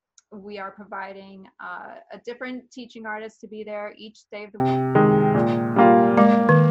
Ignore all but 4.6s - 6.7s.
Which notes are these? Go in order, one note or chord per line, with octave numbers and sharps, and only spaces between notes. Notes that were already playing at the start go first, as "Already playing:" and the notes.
Already playing: C3
D#3 G#3
A#2
G3 A#3 F4
G#3 A#3
D#3